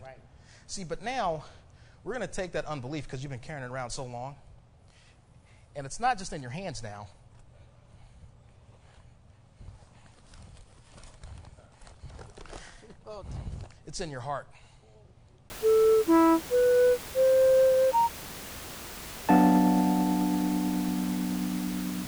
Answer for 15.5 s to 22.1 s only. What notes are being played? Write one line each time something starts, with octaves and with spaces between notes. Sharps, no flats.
A4
E4
B4
C5
A#5
F#3 B3 D4 F5 F#5 A5